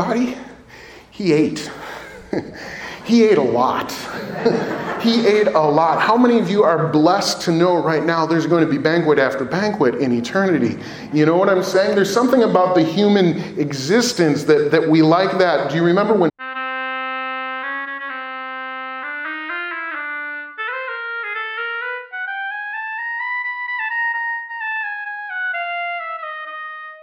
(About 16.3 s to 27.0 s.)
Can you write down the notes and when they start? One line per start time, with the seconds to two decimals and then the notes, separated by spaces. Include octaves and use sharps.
16.39 C4
16.55 C4
17.63 C#4
17.87 C#4
17.99 C#4
18.09 C4
19.03 D4
19.25 D#4
19.49 F4
19.72 E4
19.91 D#4
19.95 D4
20.58 A4
20.68 B4
20.72 C5
20.88 A#4
21.23 G#4
21.34 A4
21.58 A#4
21.82 B4
22.12 F#5
22.27 G5
22.51 G#5
22.73 A5
22.98 A#5
23.20 B5
23.44 B5
23.67 B5
23.79 A5
23.90 A#5
24.14 A#5
24.48 A#5
24.60 A5
24.83 G#5
25.06 G#5
25.30 F#5
25.53 F5
25.99 E5
26.17 E5
26.23 D#5
26.46 D#5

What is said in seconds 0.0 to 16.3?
body, he ate. he ate a lot. he ate a lot. How many of you are blessed to know right now there's going to be banquet after banquet in eternity? You know what I'm saying? There's something about the human existence that, that we like that. Do you remember when